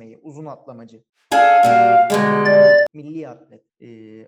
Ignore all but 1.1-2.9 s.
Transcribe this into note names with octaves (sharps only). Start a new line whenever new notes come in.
D4 G#4 A4 F5
A#2 G3 F#4
B2 D3 G3 G#3
D5 A6